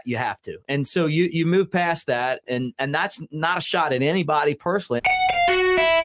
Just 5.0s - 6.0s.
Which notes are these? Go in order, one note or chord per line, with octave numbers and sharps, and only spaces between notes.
F#5
F5
F#4
E4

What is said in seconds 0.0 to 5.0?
You have to, and so you you move past that, and and that's not a shot at anybody personally.